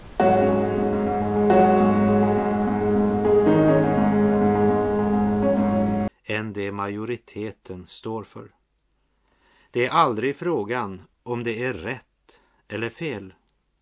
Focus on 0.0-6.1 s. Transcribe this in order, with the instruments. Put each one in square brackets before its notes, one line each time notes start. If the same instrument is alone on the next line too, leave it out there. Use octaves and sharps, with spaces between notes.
[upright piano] G#2 F#3 F#4
G#3
C#4
G#3
G#3
G#2
G#2
G#2
G#3
G#3
F#3 G#3 F#4
G#3
G#2
G#2
G#3
G#3
G#2
G#3
G#2
G#3
G#2
G#2
G#2 G#3 G#4
G#3
D#3 D#4
G#3
G#3 C#4
G#2
G#2
G#3
G#2
G#2
G#3
G#2
G#2
G#3
G#2
G#3
F#3 C#4
G#2
F#3
F#3